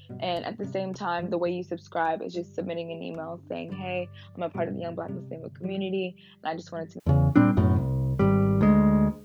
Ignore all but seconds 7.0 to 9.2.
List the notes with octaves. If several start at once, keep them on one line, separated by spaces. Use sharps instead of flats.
E2 C#3
A#2 G3 C4 D4
B1 F#2 A2
C2
G#1 G3
D2 G#3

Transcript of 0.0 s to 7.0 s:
and at the same time, the way you subscribe is just submitting an email saying, Hey, I'm a part of the Young Black Muslim community, and I just wanted to